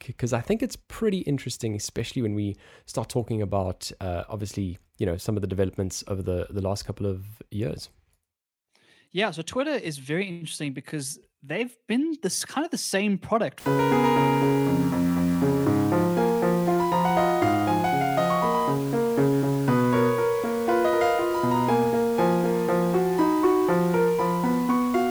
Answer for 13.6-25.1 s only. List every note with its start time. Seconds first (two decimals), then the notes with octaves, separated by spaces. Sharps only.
13.66 C#3 B4
13.79 A#4
13.91 B3 G#4
14.04 A#4
14.16 C#3 A#4
14.41 C#3
14.66 F2
14.92 F2
15.16 F2
15.42 C#3
15.66 G#2
15.92 F3
16.17 A#3 G#5
16.42 F3
16.67 F4
16.80 B5
16.92 F3 A#5
17.05 F#5
17.17 F4 D#5
17.42 G#2 F5
17.67 F3 G#5
17.84 F#5
17.92 C#3
18.01 F5
18.17 F3 D#5
18.30 C#6
18.42 A#3 B5
18.55 B5
18.67 C#3
18.93 A#3
19.17 C#3
19.43 C#3
19.68 B2 B4
19.93 A#4 C#5
20.18 A#4
20.43 A#3
20.68 F4 B4
20.84 D#5
20.93 A#4
21.01 F5
21.19 F4
21.34 B5
21.43 B2
21.51 A#5
21.68 A#3 G#5
21.93 A#3
22.18 F3 G#5
22.44 A#3
22.68 F3
22.94 F#4
23.18 D#4 B5
23.43 F#4 C#6
23.68 F3
23.94 A#4
24.19 F3 B5
24.44 B3 B5
24.69 B3 C#6
24.94 F#4 F5